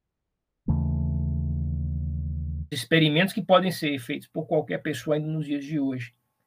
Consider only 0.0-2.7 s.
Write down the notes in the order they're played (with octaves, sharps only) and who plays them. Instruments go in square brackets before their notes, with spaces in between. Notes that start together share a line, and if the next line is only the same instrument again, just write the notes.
[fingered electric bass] D#2 C#3 E3 A3